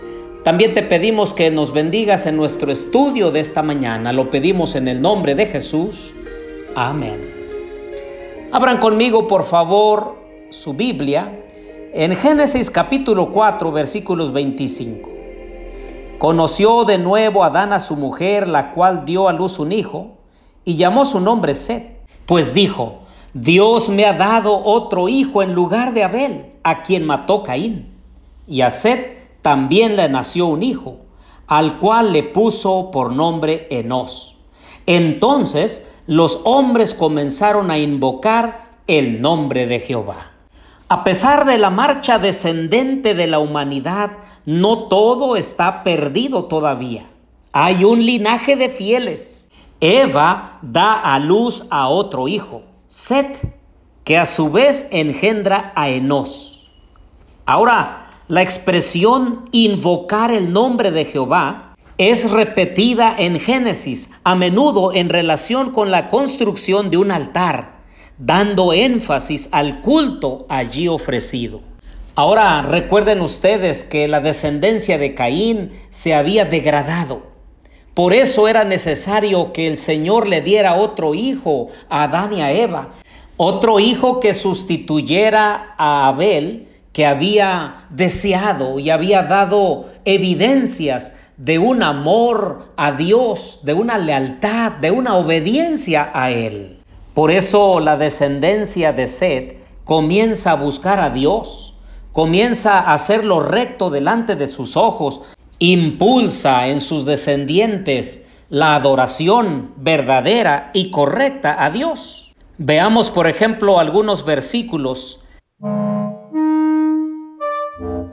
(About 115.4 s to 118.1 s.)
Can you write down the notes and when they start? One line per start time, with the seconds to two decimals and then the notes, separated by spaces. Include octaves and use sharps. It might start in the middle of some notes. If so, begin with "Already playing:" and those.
115.62 D3 F3 G#3
116.33 D#4
117.41 D5
117.76 C2 F2